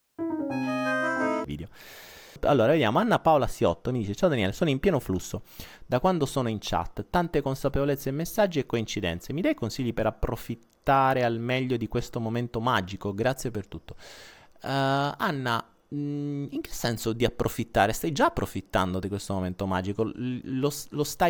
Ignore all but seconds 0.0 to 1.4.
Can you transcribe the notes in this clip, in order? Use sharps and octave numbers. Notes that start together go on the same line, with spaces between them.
E4
D#4
C#4
C3 C4 G#5
D#5
C5
E4
C4
A3 D#4